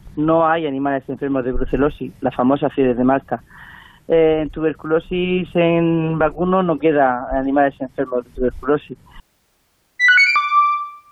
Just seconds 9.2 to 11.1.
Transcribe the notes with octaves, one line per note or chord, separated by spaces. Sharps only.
B6
F#6
C#7
D7
D6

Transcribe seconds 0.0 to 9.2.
No hay animales enfermos de brucelosis, la famosa fiebre de Malta. Eh, en tuberculosis en vacuno no queda animales enfermos de tuberculosis.